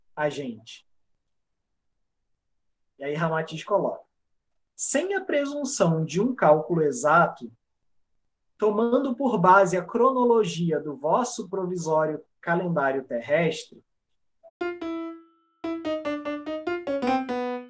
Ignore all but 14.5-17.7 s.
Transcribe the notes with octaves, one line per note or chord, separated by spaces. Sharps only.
F4
E4
E4
D#4
D4
D4
D#4
F4
C#4
B3
C4
B3